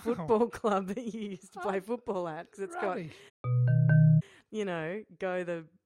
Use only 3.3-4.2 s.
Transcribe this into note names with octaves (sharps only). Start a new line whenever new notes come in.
B2
D#3
D#3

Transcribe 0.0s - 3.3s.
football club that you used to play oh, football at because it's got